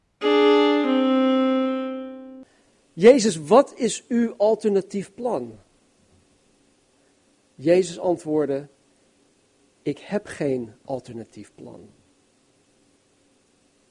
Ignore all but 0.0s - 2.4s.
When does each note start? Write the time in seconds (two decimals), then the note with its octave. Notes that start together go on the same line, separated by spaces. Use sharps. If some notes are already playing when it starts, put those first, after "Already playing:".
0.21 D4 G#4
0.86 C4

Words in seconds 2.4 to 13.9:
Jezus, wat is uw alternatief plan? Jezus antwoordde: Ik heb geen alternatief plan.